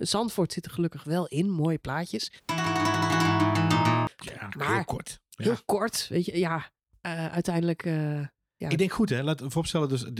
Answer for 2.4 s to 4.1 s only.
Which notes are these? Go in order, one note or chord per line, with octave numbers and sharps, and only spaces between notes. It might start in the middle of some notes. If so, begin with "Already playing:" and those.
E3 E4
F#4
G#2 E4
G#2 F#4
E4
E3 F#4
E4
E3 F#4
G#2 E4
G#2
E3
A#2 D#4
A#2